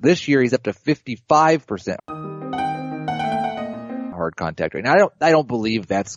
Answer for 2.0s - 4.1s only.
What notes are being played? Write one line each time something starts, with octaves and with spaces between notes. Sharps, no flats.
D#3 D#6
G3
C4
F#5
D#3 G5
C4
D#3
A#2 F#5
G5
A3
G5
A3 F#5
A#2 D#5
A#2
C4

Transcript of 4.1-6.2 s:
hard contact rate. Now, I don't, I don't believe that's